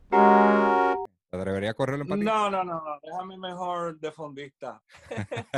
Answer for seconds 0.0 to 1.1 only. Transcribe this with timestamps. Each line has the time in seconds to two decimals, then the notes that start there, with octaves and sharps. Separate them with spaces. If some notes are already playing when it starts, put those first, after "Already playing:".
0.12 G#3 C#4 F#4 G4 A#4 F#5 A#5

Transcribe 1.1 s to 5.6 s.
¿Te atreverías a correr en? No, no, no, no. Déjame mejor de fondista.